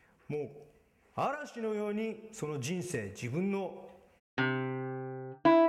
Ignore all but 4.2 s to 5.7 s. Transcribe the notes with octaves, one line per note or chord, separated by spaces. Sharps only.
C3
E4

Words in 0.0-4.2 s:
もう嵐のようにその人生自分の